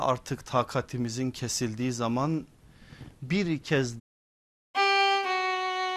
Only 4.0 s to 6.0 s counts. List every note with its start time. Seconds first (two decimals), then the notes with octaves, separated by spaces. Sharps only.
4.75 G4
5.26 F#4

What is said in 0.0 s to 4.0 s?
artık takatimizin kesildiği zaman bir kez